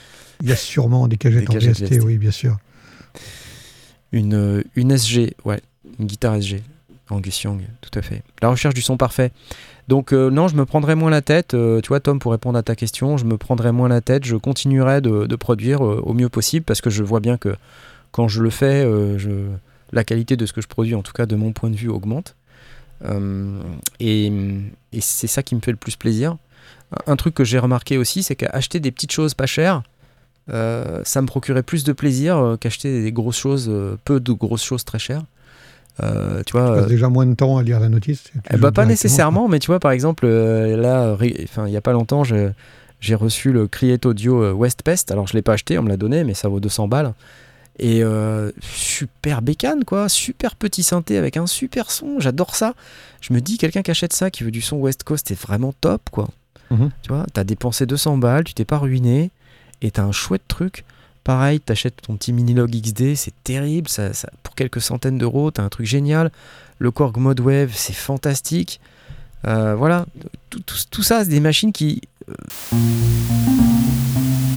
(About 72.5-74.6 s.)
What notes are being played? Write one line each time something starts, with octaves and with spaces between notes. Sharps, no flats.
A#2
A#1
A#2
C4
C2 A#3
C2
C3